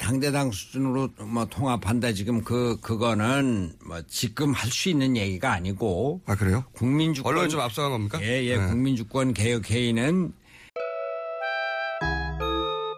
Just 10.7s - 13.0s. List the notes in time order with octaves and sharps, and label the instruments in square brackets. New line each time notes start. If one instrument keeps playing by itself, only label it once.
[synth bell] B4 C#5 [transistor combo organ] E5
[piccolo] G5
[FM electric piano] C2 E4 G#6 [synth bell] D#3 F#5 B5 [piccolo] G#5
[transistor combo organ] A4 [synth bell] C5 D#7 [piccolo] D#6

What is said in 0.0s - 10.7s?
당대당 수준으로 뭐 통합한다 지금 그, 그거는 뭐 지금 할수 있는 얘기가 아니고. 아, 그래요? 국민주권. 언론이 좀 앞서간 겁니까? 예, 예. 네. 국민주권 개혁회의는